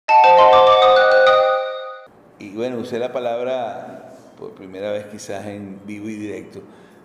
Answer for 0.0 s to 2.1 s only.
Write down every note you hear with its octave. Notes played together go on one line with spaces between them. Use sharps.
D#5 F#5 A5
C5 A5
D#5 F#5 C6
C5 D6
D#5 F#5 D6
C5 D#6
D#5 G5 F#6
C5 F#6
D#5 G5 D#6